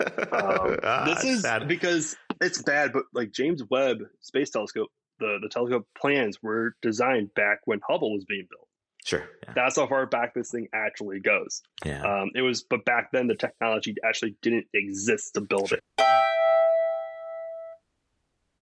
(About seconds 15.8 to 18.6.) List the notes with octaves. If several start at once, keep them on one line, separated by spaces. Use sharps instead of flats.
E5 G5